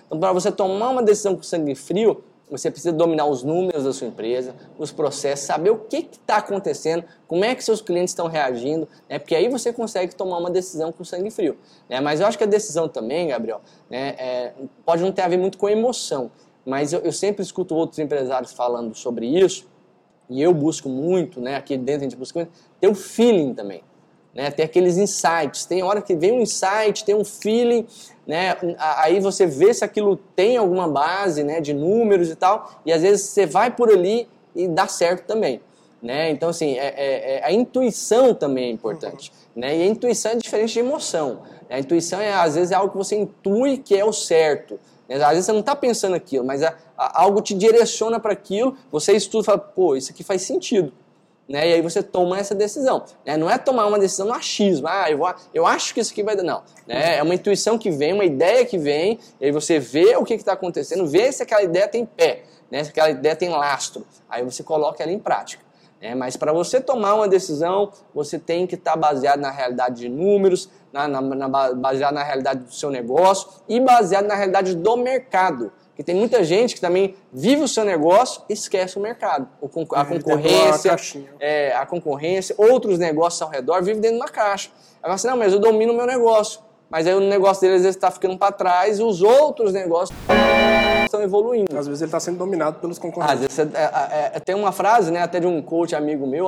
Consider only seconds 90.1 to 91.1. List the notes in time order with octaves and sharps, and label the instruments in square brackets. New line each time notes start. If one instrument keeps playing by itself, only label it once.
[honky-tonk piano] A#2 G#3 [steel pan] C#5 F#5 [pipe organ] D5 G5 [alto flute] E5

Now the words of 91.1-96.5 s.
estão evoluindo. Às vezes ele está sendo dominado pelos concorrentes. Às vezes é, é, é, tem uma frase, né, até de um coach amigo meu,